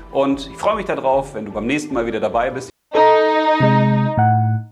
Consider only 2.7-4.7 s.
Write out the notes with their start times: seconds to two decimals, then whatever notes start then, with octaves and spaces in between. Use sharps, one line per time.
2.95 D#4 A4
3.60 C3 G#3
4.18 A2 F#5